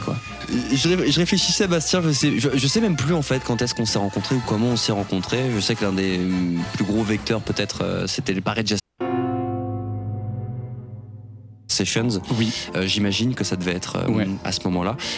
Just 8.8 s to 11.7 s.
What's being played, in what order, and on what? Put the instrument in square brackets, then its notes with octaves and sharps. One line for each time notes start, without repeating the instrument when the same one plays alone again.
[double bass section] A1 G#2 B2 [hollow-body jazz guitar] C4 F4 F#4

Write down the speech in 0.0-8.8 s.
quoi. je, je réfléchissais à Bastien, je sais, je, je sais même plus en fait quand est-ce qu'on s'est rencontrés ou comment on s'est rencontrés. Je sais que l'un des hum, plus gros vecteurs peut-être euh, c'était les Paris Jazz